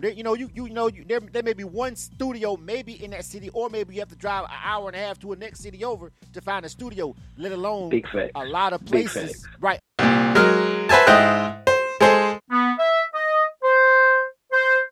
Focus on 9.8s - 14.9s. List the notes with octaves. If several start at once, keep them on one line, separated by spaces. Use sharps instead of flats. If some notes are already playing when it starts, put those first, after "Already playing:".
C2 A#2
F#3 G#3 A#4 F6
B4 C5 E5 G#5 A5
G#2 E4 C5 D#5 G5 F#6
C5
G#3 G#4 A4 C5
B3
E5
D#5
C5
C5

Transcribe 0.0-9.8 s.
There, you know, you you know, you, there, there may be one studio maybe in that city, or maybe you have to drive an hour and a half to a next city over to find a studio. Let alone a lot of places, right?